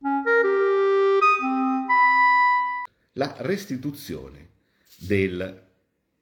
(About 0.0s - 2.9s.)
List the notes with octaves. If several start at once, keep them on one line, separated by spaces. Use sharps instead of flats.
C#4
A#4
G4
D#6
C4
B5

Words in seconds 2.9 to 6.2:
la restituzione del